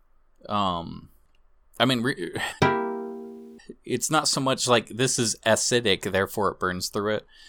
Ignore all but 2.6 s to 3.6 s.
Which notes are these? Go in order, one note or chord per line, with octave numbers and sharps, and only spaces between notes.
A#3 E4 G4 A#4